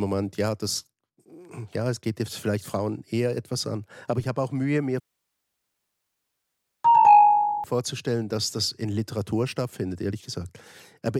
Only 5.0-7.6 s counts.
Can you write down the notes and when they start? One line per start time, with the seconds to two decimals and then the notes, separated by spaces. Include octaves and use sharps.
6.84 A#5
6.95 A5
7.05 G#5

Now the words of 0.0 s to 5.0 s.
Moment, ja, das ja, es geht jetzt vielleicht Frauen eher etwas an. Aber ich habe auch Mühe, mir